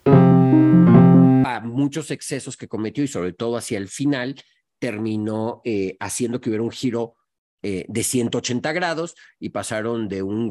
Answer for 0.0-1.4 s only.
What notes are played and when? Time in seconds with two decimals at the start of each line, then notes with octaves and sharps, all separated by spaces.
0.06 C#3
0.12 C3 F3
0.32 C4
0.53 D#4
0.73 F3
0.87 A#2
0.94 C3 F3
1.15 C4